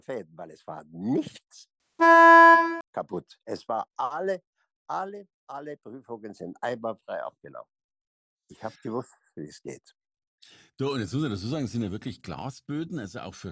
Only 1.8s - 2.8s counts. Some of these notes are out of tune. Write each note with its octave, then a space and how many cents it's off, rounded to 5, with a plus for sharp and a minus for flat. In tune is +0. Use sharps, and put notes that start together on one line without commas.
E4 +20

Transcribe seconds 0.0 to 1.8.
Fan, weil es war nichts